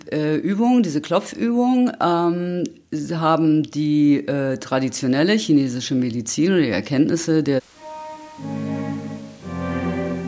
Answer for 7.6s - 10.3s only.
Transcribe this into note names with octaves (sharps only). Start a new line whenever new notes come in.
D#4
G#2 D#3 A3 C#4
F2 C3 F3 B3 G4 D5